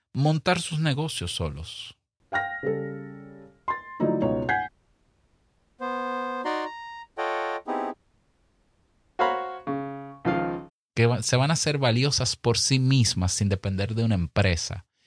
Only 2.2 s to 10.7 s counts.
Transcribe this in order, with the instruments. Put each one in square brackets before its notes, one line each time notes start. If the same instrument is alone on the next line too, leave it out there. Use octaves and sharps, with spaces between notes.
[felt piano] F5 G5 F6 A#6
C#3 G3 A4
C6 A6
D3 F3 F#3 A3 D#4 E4
C#2 B2 D#4 C#5
F#5 G#5 G6 G#6 B6 C7
[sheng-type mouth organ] B3 C5
D#4 F#4 D5 A#5 C6
A#5
F4 A4 C#5 D#5 F#5 G5
B3 C4 D#4 E4 G4 G#4
[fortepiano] F#4 C5 C#5 F5 A#5 B5
C#3
C#2 D#3 F3 F4 F5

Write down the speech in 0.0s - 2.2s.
montar sus negocios solos,